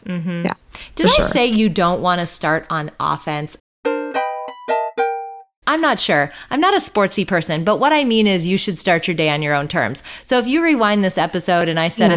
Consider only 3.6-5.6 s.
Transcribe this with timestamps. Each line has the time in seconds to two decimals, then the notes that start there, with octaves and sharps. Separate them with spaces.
3.85 D4 A#4 C5
4.14 B4 D#5 G5 B5
4.48 B5
4.68 A#4 D#5 E5 A5
4.98 A#4 G5